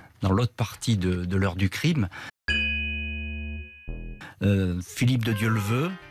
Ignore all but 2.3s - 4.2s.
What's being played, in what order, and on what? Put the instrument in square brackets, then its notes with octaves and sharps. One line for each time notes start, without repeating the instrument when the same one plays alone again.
[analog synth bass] D2 [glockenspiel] G#6 D#7 F#7
[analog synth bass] E1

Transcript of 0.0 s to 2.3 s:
dans l'autre partie de, de l'heure du crime.